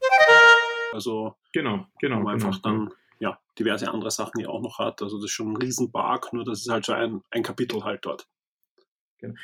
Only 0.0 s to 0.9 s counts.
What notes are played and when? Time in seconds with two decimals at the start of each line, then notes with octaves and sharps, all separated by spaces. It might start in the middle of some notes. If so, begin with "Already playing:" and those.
0.02 C5
0.10 G5
0.19 D#5
0.27 A#4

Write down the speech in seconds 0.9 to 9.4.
Also genau, genau. Wo man genau, einfach dann ja, diverse andere Sachen ja auch noch hat. Also das ist schon ein Riesenpark, nur das ist halt so ein, ein Kapitel halt dort. Genau.